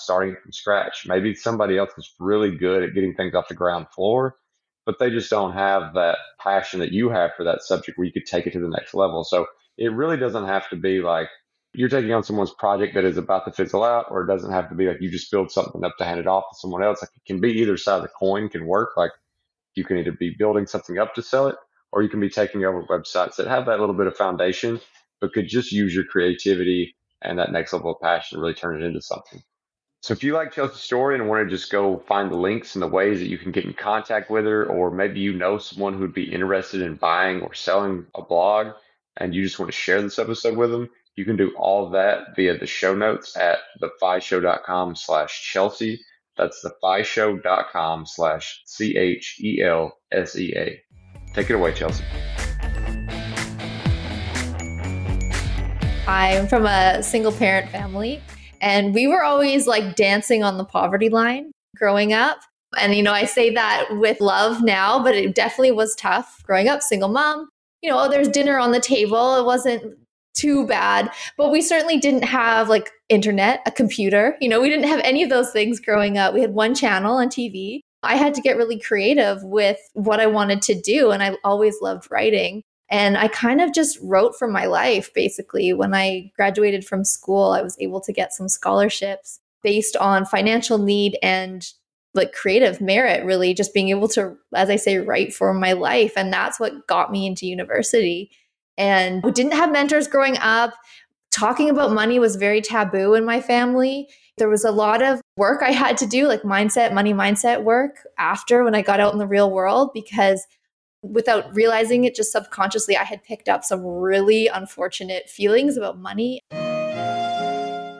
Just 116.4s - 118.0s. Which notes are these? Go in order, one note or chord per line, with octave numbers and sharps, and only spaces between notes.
D#3 F#3 A#3 F4 D#5
A#2 F3 G#3 F5
F3 G#3 C#4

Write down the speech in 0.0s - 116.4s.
starting from scratch. Maybe somebody else is really good at getting things off the ground floor, but they just don't have that passion that you have for that subject where you could take it to the next level. So it really doesn't have to be like you're taking on someone's project that is about to fizzle out, or it doesn't have to be like you just build something up to hand it off to someone else. Like it can be either side of the coin can work. Like you can either be building something up to sell it or you can be taking over websites that have that little bit of foundation, but could just use your creativity and that next level of passion to really turn it into something. So if you like Chelsea's story and want to just go find the links and the ways that you can get in contact with her, or maybe you know someone who would be interested in buying or selling a blog and you just want to share this episode with them, you can do all that via the show notes at thefishow.com slash Chelsea. That's thefishow.com slash C H E L S E A. Take it away, Chelsea. I'm from a single parent family, and we were always like dancing on the poverty line growing up. And, you know, I say that with love now, but it definitely was tough growing up, single mom. You know, oh, there's dinner on the table. It wasn't too bad, but we certainly didn't have like internet, a computer. You know, we didn't have any of those things growing up. We had one channel on TV. I had to get really creative with what I wanted to do. And I always loved writing. And I kind of just wrote for my life, basically. When I graduated from school, I was able to get some scholarships based on financial need and like creative merit, really, just being able to, as I say, write for my life. And that's what got me into university. And we didn't have mentors growing up. Talking about money was very taboo in my family. There was a lot of work I had to do, like mindset, money mindset work after when I got out in the real world, because without realizing it, just subconsciously, I had picked up some really unfortunate feelings about money